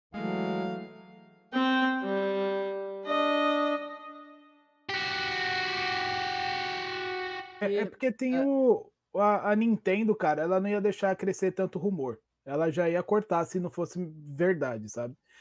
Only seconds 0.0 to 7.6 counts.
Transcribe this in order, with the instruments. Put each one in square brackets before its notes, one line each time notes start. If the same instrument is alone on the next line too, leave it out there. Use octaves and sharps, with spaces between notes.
[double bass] E3 A3 [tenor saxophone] F#3 [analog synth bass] G#3 [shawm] F5
[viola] C4 G5
G3
D4 D#5
[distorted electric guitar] F#4 G4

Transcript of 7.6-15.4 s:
É, é porque tem o. A, a Nintendo, cara, ela não ia deixar crescer tanto rumor. Ela já ia cortar se não fosse verdade, sabe?